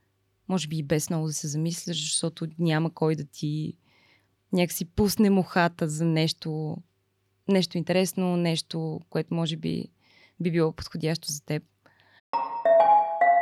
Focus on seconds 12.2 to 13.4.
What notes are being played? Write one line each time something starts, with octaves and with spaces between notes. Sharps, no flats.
A#5
E5
G#5
F5